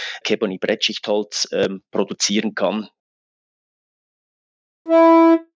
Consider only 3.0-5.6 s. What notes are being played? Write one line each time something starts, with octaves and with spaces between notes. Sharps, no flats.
E4